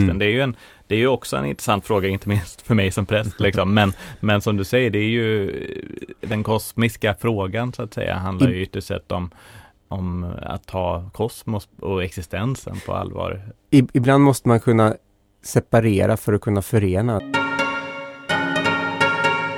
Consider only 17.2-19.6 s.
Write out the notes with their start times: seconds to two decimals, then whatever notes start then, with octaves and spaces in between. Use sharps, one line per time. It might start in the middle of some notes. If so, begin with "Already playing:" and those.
Already playing: C#3 D#5
17.34 A#4 C#5
17.59 C#5 F5
18.29 C#3 F3 G#3 D#5 F#5
18.56 D#5
18.64 A#4 C#5
19.00 A#4 C#5
19.24 A#4 C#5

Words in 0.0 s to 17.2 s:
Mm. Det är ju en, det är ju också en intressant fråga, inte minst för mig som präst, liksom. men, men som du säger, det är ju den kosmiska frågan så att säga, handlar ju ytterst sett om om att ta kosmos och existensen på allvar. Ibland måste man kunna separera för att kunna förena.